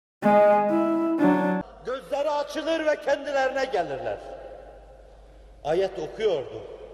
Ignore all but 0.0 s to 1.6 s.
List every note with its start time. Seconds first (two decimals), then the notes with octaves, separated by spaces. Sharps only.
0.23 G#3 D#5
0.70 E4
1.19 F#3 D4